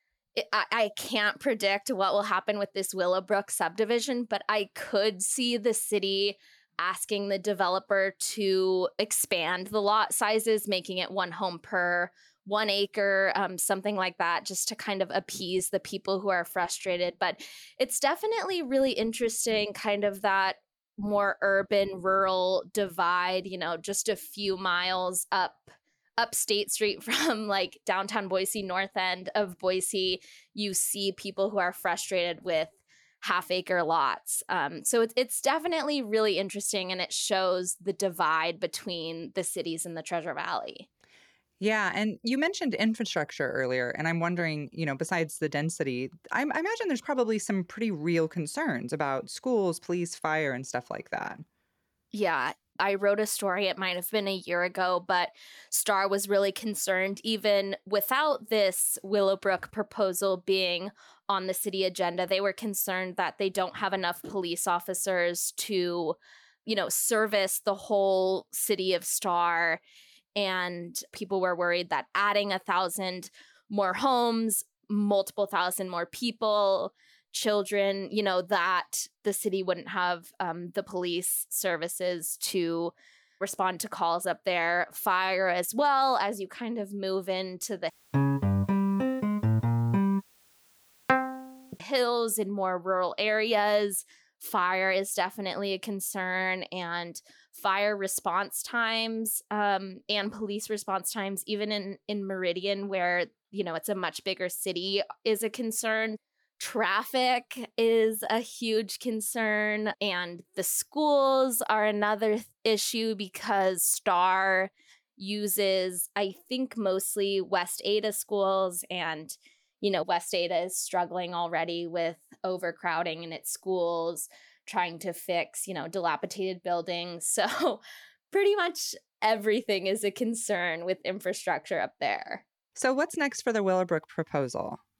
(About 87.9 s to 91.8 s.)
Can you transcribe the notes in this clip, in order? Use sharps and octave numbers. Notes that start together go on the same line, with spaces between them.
C#3
G2
G3
C4
G#3
A2
A#2
G3
C4